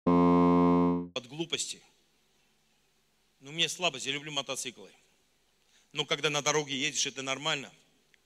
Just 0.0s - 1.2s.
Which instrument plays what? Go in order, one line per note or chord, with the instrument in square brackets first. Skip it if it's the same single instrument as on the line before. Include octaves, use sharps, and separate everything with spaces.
[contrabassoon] F2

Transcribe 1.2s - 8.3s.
От глупости. Ну, мне слабость, я люблю мотоциклы. Ну, когда на дороге едешь, это нормально.